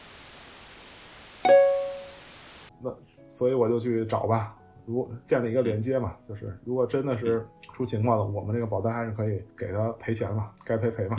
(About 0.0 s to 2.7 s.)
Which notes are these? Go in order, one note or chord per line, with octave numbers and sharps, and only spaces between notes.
C#5 F#5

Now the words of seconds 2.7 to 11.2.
那所以我就去找吧。如建立一个连接嘛，就是如果真的是出情况了，我们这个保单还是可以给他赔钱嘛，该赔赔嘛。